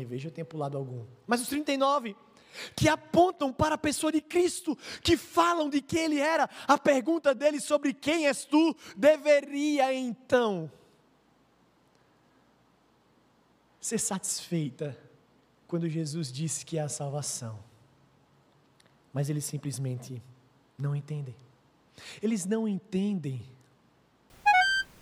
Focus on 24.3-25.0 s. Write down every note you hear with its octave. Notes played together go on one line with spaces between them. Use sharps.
G#5
F#5
G6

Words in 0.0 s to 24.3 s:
reveja, eu tenha pulado algum. Mas os 39 que apontam para a pessoa de Cristo, que falam de quem ele era. A pergunta dele sobre quem és tu deveria então ser satisfeita quando Jesus disse que é a salvação. Mas eles simplesmente não entendem. Eles não entendem